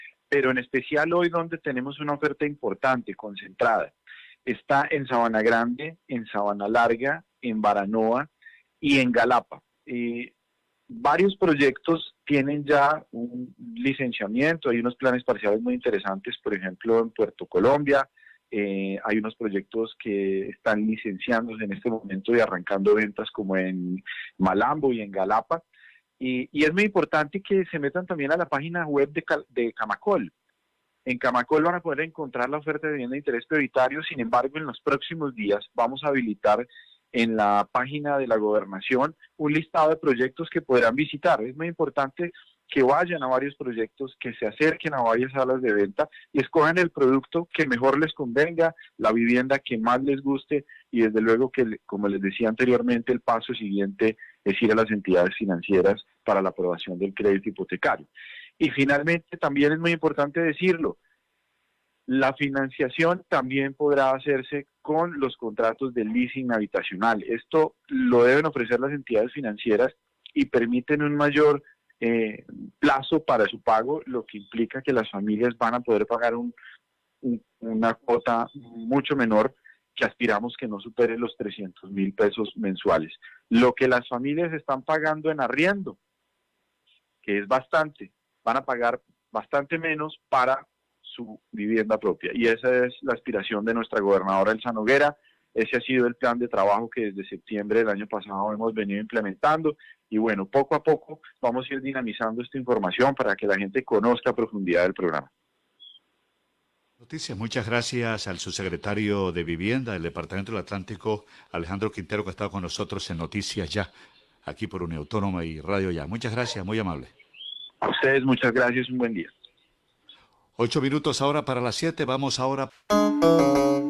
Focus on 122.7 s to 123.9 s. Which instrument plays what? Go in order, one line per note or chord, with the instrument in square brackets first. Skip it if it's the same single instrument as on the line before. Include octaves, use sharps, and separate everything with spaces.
[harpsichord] G#3 [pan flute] D4
[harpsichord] E3
C#3
C#3